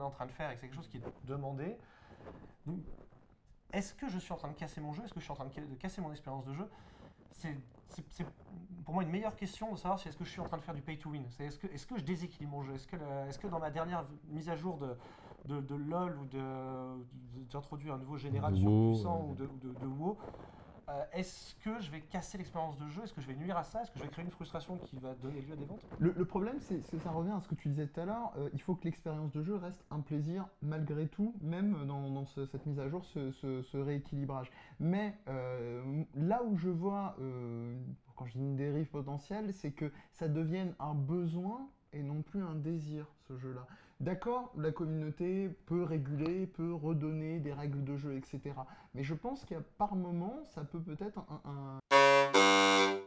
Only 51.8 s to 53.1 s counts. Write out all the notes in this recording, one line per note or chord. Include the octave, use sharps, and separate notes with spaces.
C#3
G2